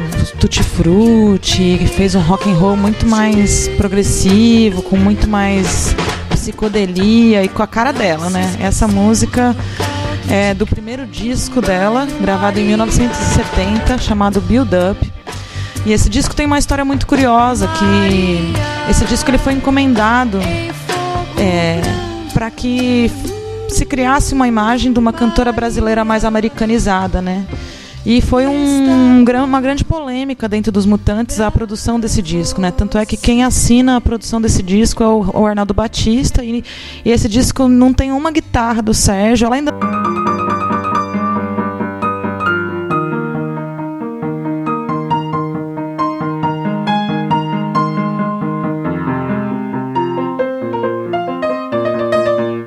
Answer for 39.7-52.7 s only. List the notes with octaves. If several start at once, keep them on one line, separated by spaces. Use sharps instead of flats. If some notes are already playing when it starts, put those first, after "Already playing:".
Already playing: G2
G#3 D6
D#6
F3 D6
D#6
G2 D6
D#6
G2 D6
D#6
G2 D6
D#6
G2 D6
G#3
G2
G2
G2
G2 D#6
G2
D#6
F3 F6
F3
D#3 D#6
A#3
D#3
D#4
D#4
A#3
D#3
D#4
A#3 D#6
D#3 C6
D#3 A#5
D#3 C6
D#3
D#4
D#4 C6
D#3
D#3 A#5
G#3
G#3 G#5
D#3
D#3 A#5
G#3
D#3 C6
G#3
G#3
D#3
D#3
F2
C3
G#3
C3
C3
F3 A#5
C4
C4 C5
A#2
A#4
A#2 C5
F3
F5
C4
D#5
C4
A#2 D5
D#5
A#2
D5
A#2 D#5
D5
A#2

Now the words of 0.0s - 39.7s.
Tutti Frutti, fez um rock and roll muito mais progressivo, com muito mais psicodelia e com a cara dela, né? Essa música é do primeiro disco dela, gravado em 1970, chamado Build Up. E esse disco tem uma história muito curiosa, que esse disco ele foi encomendado é, para que se criasse uma imagem de uma cantora brasileira mais americanizada, né? E foi um, uma grande polêmica dentro dos Mutantes a produção desse disco, né? Tanto é que quem assina a produção desse disco é o, Arnaldo Batista e, e esse disco não tem uma guitarra do Sérgio. Ela ainda